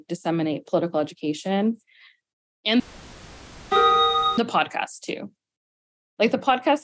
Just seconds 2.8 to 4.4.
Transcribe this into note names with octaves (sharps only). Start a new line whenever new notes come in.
G4 A#4 D#6